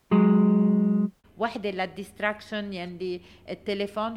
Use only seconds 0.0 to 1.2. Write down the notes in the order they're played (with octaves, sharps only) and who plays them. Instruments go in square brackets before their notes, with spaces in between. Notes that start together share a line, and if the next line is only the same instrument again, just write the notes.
[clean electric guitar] F#3 G#3